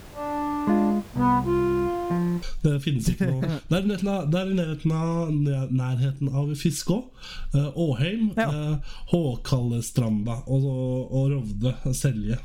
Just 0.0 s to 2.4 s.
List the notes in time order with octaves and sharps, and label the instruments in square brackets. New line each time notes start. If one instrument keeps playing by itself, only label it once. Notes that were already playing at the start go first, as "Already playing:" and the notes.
[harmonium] D4
[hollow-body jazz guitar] G#3 F4
[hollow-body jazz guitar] C2 [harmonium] B3
[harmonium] F4
[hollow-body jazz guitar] F3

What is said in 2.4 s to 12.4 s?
Det finnes ikke noe Det er, i nærheten av- det i nærheten av, Fiskå, eh, Åheim, Ja. eh, Håkallestranda og, og Rovde, Selje.